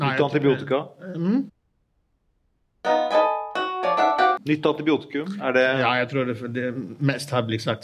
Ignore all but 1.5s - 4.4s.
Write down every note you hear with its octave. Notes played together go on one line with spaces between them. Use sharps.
B3 D#4 F4
A4 B4 D#5 G#5 B5
F#4
F3 C#5 D5
D4 E5 F#5
C4 F#4 G4 F5 F#5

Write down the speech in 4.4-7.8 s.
Nytt antibiotikum? Er det Ja, jeg tror det, det mest har blitt sagt.